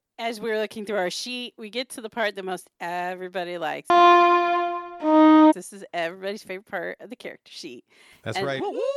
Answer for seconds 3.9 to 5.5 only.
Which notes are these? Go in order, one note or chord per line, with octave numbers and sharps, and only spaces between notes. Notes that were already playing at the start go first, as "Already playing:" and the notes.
Already playing: F4
D#4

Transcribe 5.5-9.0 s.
This is everybody's favorite part of the character sheet. That's And- right.